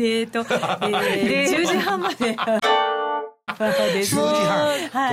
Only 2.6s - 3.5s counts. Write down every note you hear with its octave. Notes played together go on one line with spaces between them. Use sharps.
A3 A#3 D4 G5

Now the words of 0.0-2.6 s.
でえっと、えー、10時半まで。